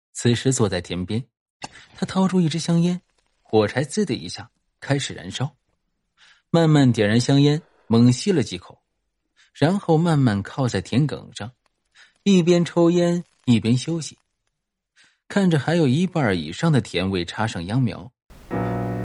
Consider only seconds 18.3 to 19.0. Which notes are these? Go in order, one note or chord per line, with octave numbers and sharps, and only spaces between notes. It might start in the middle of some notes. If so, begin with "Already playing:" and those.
A#1 A#2 F#3 B3